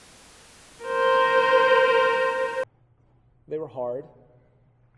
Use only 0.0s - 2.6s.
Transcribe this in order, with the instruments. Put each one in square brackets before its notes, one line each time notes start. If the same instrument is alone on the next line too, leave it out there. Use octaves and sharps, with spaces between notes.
[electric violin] A#4 C5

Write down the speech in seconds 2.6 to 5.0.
They were hard,